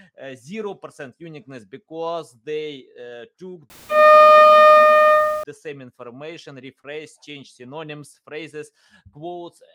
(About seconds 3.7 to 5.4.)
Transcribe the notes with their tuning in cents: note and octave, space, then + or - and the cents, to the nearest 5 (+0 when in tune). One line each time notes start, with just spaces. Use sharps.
D#5 -30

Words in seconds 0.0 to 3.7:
uh, 0% uniqueness because they uh, took